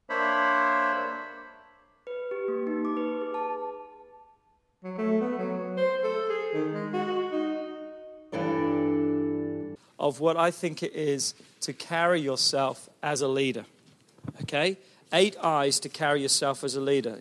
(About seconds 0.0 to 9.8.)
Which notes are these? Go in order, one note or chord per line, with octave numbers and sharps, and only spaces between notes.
A#3 D4 C5 C#5 E5 B5
B4
G4
A#3
D#4
D6
B4
G#4
A5
F#3
A3
B3
F#3
C5
A4
G#4
D#3
G#3
F#4
D#4
G2 E3 D4 A4 D5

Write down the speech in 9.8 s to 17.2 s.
of what I think it is to carry yourself as a leader. Okay? Eight eyes to carry yourself as a leader.